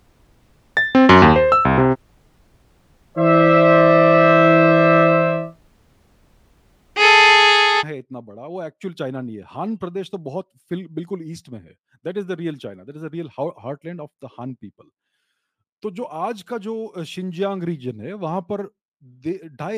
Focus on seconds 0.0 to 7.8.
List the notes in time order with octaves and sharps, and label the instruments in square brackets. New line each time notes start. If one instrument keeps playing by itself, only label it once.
[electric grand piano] A6
C4
F#2
D#2
C5
E6
C2
C3
[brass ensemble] E3 C5 D5 E5
[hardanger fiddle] G#4 A4